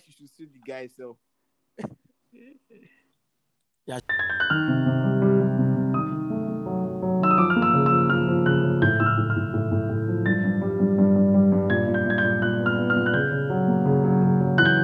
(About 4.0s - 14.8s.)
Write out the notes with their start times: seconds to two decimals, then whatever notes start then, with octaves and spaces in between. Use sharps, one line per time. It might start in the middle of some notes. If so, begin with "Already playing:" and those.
4.09 A6
4.19 G#6
4.30 G6
4.40 F#6
4.50 D#3 F6
4.68 C3
4.86 C3
5.04 G3
5.22 G3
5.40 G3
5.58 C3
5.76 C3
5.94 D#3 D#6
6.12 D#3
6.30 A3
6.48 A3
6.66 F#3
6.84 F#3
7.02 F#3
7.20 D#3 E6
7.31 D#6
7.38 F3 D6
7.50 F6
7.56 A#3
7.62 E6
7.74 C#3
7.86 E6
7.92 F3
8.10 F3 F6
8.28 F3
8.46 C#3 F#6
8.63 C#3
8.82 A2 G6
9.00 A2 E6
9.06 F6
9.18 A2
9.30 F6
9.36 A2
9.54 A2
9.72 A2
9.90 A2
10.08 F3
10.26 G2 A6
10.44 G2
10.61 G3
10.80 G2
10.98 G2
11.16 G2
11.34 G3
11.52 G2
11.70 A#2 G#6
11.88 A#2
11.94 G6
12.06 A#2 G#6
12.18 G6
12.24 A#2
12.42 A#2 F#6
12.60 B3
12.66 F6
12.78 B3
12.90 F6
12.96 A#2
13.06 F#6
13.14 C#3 G6
13.31 C#3
13.50 F#3
13.68 A#3
13.85 C#3
14.04 F#3
14.22 C#3
14.40 F#3
14.58 E3 F#6
14.65 G6